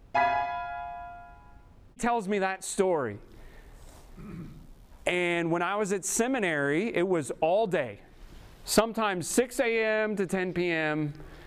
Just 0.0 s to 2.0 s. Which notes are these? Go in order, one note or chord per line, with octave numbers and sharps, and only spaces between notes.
F5 G#5 B5 G#6 B6